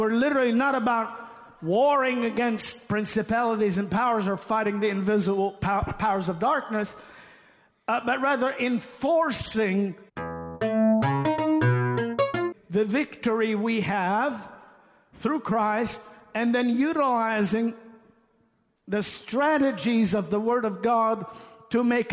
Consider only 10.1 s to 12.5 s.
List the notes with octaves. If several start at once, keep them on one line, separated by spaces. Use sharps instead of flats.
E2
A3
C#3
D#4
D#4
B2
A#3
C#5
F4